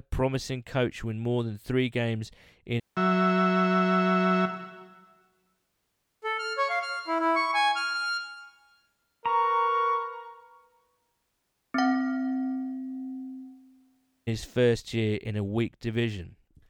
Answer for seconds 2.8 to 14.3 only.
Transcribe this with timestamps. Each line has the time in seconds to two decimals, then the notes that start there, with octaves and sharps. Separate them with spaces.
2.97 F#3 E5
6.24 A4
6.39 F6
6.58 C#5
6.70 F5
6.82 F6
7.08 E4
7.20 E4
7.36 C#6
7.54 G#5
7.76 F6
7.94 F6
9.26 A#4 B4 A#5 C#6
11.74 C4 F#5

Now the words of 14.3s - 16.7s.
his first year in a weak division?